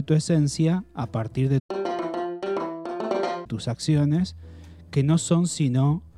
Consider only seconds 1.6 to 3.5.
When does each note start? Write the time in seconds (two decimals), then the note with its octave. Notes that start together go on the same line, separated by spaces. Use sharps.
1.70 G3
1.85 F3
1.99 E3
2.14 F3
2.43 G3
2.57 E3
2.85 F3
3.00 A3
3.11 G3
3.23 F3